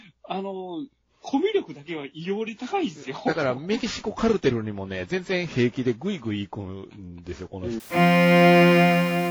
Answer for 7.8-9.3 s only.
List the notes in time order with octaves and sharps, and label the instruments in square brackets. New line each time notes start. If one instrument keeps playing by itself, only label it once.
[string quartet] F3 C4 F4